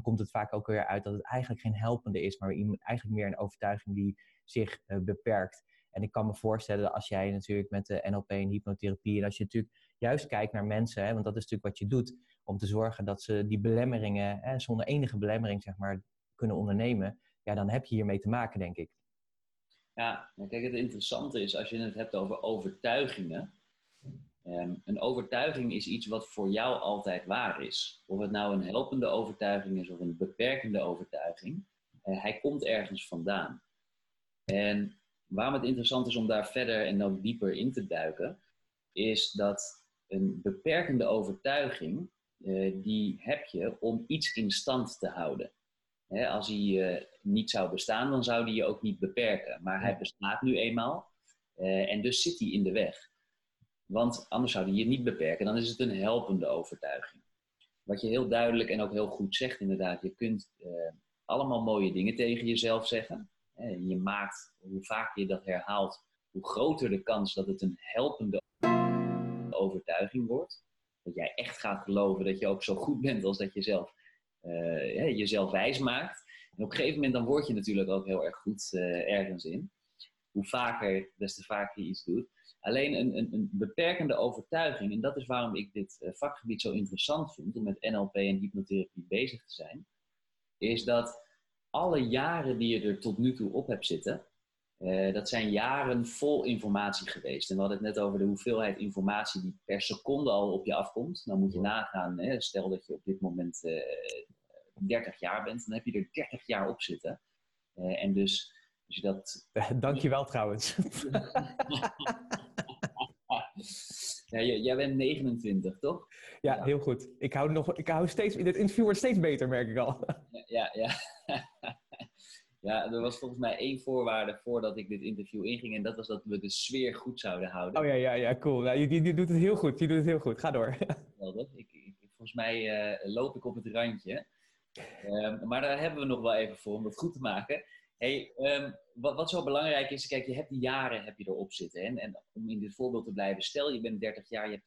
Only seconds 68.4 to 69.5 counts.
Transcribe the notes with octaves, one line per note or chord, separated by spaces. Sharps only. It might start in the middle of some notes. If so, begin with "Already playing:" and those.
C3 F#3 A#3 F4 E5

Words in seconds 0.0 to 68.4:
komt het vaak ook weer uit dat het eigenlijk geen helpende is. Maar eigenlijk meer een overtuiging die zich uh, beperkt. En ik kan me voorstellen als jij natuurlijk met de NLP en hypnotherapie, en als je natuurlijk juist kijkt naar mensen, hè, want dat is natuurlijk wat je doet, om te zorgen dat ze die belemmeringen, hè, zonder enige belemmering zeg maar, kunnen ondernemen, ja, dan heb je hiermee te maken, denk ik. Ja, kijk, het interessante is als je het hebt over overtuigingen. Um, een overtuiging is iets wat voor jou altijd waar is. Of het nou een helpende overtuiging is of een beperkende overtuiging. Uh, hij komt ergens vandaan. En waarom het interessant is om daar verder en ook dieper in te duiken, is dat een beperkende overtuiging die heb je om iets in stand te houden. Hè, als hij niet zou bestaan, dan zou die je ook niet beperken. Maar hij bestaat nu eenmaal en dus zit hij in de weg. Want anders zou hij je niet beperken. Dan is het een helpende overtuiging. Wat je heel duidelijk en ook heel goed zegt, inderdaad. Je kunt allemaal mooie dingen tegen jezelf zeggen. Je maakt, hoe vaker je dat herhaalt, hoe groter de kans dat het een helpende